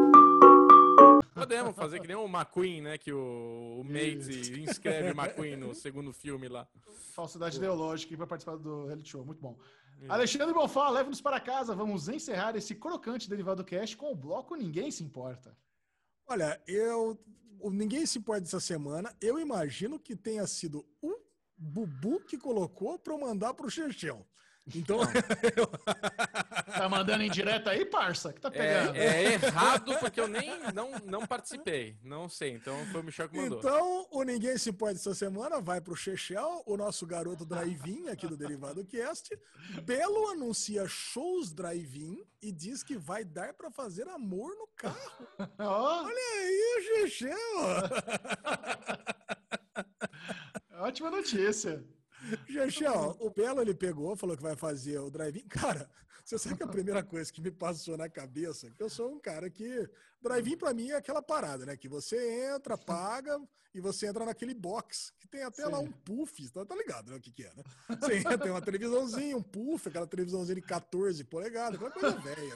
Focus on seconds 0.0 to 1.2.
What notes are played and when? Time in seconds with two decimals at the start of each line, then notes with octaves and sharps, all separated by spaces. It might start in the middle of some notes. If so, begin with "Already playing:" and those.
Already playing: D4 F#4 B4
0.14 D6
0.42 D4 F#4 B4 C#6
0.70 D6
0.98 D4 A4 C#5 C#6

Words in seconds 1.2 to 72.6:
Podemos fazer que nem o McQueen, né? Que o, o Mate inscreve o McQueen no segundo filme lá. Falsidade ideológica para participar do reality show, muito bom. Alexandre Bonfá, leve-nos para casa. Vamos encerrar esse crocante derivado cast com o bloco Ninguém Se Importa. Olha, eu. o Ninguém se importa dessa semana. Eu imagino que tenha sido o Bubu que colocou para eu mandar pro Chechel. Então, Tá mandando em direto aí, parça? Que tá pegando? É, é errado porque eu nem não, não participei. Não sei, então foi o Michel que mandou. então, o Ninguém Se Importa essa semana vai pro Chechel, o nosso garoto drive-in aqui do Derivado Cast. Belo anuncia shows drive-in e diz que vai dar para fazer amor no carro. Ó, Olha aí, Chechel! ótima notícia. Chechel, o Belo ele pegou, falou que vai fazer o drive-in. Cara, você sabe que a primeira coisa que me passou na cabeça, que eu sou um cara que drive-in pra mim é aquela parada, né? Que você entra, paga e você entra naquele box, que tem até Sim. lá um puff, tá, tá ligado, né? O que que é, né? Você entra, tem uma televisãozinha, um puff, aquela televisãozinha de 14 polegadas, aquela coisa velha,